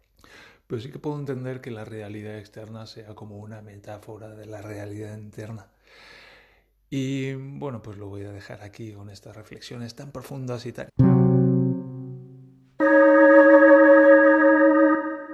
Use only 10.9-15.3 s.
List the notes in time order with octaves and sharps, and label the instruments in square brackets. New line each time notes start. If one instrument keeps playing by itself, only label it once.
[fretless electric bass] C3 F#3
[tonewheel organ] D#4 [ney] C#5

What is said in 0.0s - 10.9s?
Pero sí que puedo entender que la realidad externa sea como una metáfora de la realidad interna. Y bueno, pues lo voy a dejar aquí con estas reflexiones tan profundas y tan